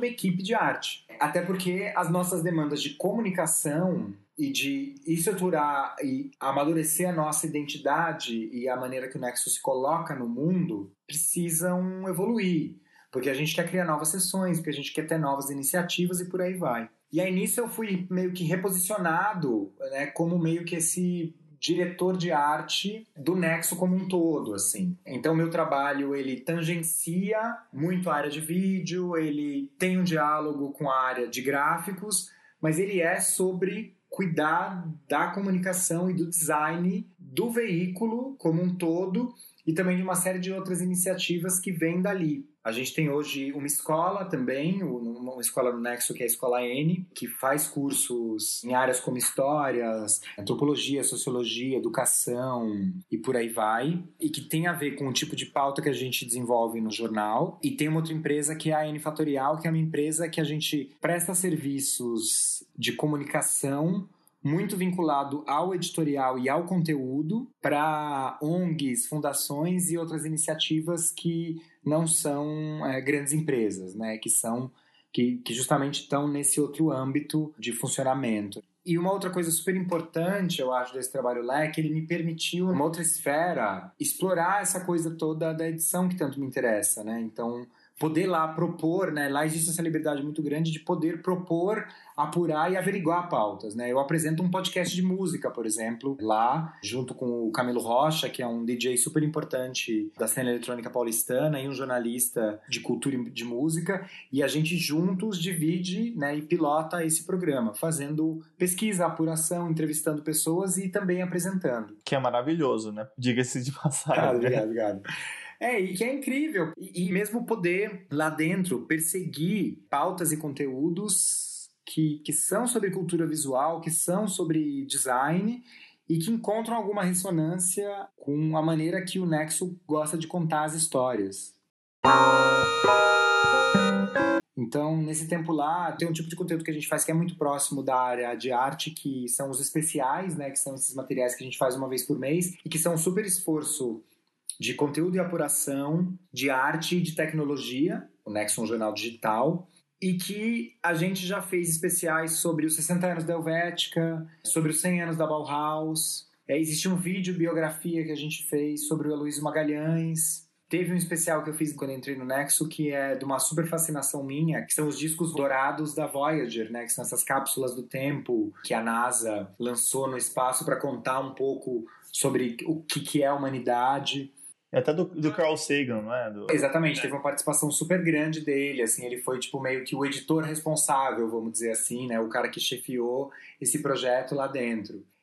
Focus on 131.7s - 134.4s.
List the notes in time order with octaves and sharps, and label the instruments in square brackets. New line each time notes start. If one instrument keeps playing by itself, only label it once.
[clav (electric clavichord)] C3 C4 C#4 [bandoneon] A#4 D#6 F6 [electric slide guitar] A#5
[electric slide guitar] G4 G#5 [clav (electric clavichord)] B4 D#5
[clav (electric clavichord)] C4
[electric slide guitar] G3 B4
[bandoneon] C#4 C5 [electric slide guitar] E4 C#5